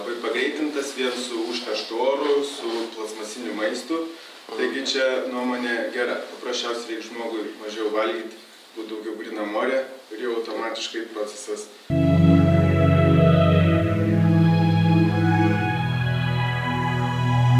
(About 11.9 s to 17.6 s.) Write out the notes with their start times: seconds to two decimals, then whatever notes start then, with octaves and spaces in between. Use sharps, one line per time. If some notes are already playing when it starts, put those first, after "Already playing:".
Already playing: F#2 C#3 E3 E5
13.11 D#5
13.59 G#2 E3
14.07 G#5
14.55 G#5
15.03 F#5
15.50 E2 B2 G#5
15.97 B5